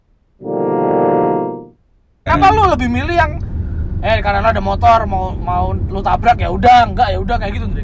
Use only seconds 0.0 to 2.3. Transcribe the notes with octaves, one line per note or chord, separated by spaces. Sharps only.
B2 D3 D#3 F3 G3 A#3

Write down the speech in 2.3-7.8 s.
Kenapa lu lebih milih yang eh di kanan lu ada motor mau mau lu tabrak ya udah enggak ya udah kayak gitu Ndri.